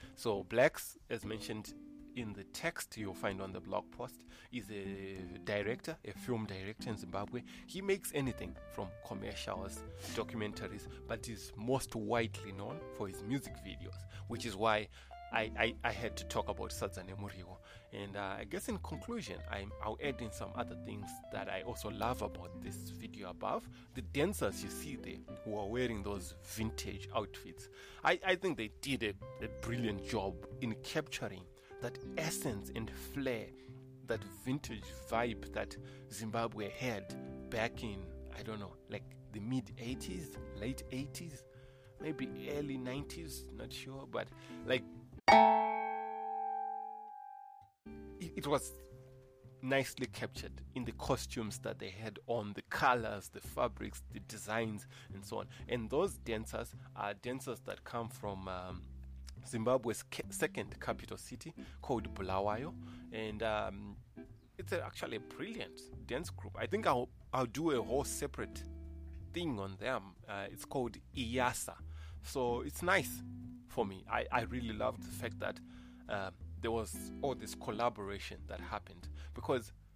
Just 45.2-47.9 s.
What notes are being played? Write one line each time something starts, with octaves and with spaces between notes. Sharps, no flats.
A3 G5 G#5 A#5 C#7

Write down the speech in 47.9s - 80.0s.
it, was nicely captured in the costumes that they had on, the colors, the fabrics, the designs, and so on. And those dancers are dancers that come from um, Zimbabwe's second capital city called Bulawayo, and um, it's actually a brilliant dance group. I think I'll I'll do a whole separate thing on them. Uh, it's called Iyasa, so it's nice for me. I I really love the fact that uh, there was all this collaboration that happened because